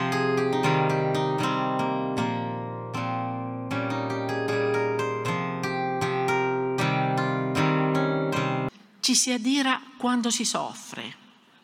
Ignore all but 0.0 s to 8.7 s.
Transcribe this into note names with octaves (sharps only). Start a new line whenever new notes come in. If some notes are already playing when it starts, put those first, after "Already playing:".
Already playing: C3 F3 C5
G#4
G4
D#4
C3 D#3 G3 F4
G4
D#4
C3 D#3 G3 C4
A#3
A#2 F3 A#3
A#2 F3 C4
A#2 G3 C#4
D#4
G4
G#4
A#2 G3 G#4
A#4
C5
C3 F3 C5
G4
C3 F3 G4
A#4
C3 D#3 G3 G4
F4
C3 D#3 G3 C4
C#4
C3 G3 C5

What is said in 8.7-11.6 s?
ci si adira quando si soffre